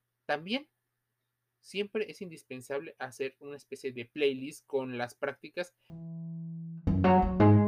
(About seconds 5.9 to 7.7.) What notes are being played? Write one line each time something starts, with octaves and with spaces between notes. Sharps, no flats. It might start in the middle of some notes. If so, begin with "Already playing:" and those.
Already playing: E3
F#2 E3
F#3
F#3
G#2 G#3